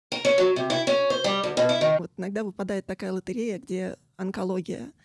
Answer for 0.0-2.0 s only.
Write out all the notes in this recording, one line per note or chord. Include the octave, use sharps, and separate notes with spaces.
A#4
C#4
F#3
C3
E4
C#4
C5
G3
D2
B2
E4
D#3